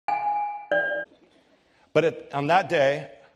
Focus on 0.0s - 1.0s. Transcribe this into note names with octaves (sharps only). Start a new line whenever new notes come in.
G#5
D5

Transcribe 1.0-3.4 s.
But it, on that day,